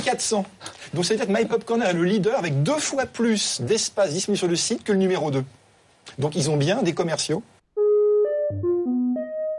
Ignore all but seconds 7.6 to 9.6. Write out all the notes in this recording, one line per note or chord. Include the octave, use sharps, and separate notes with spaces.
G#4
D5
G2
F4
B3
D#5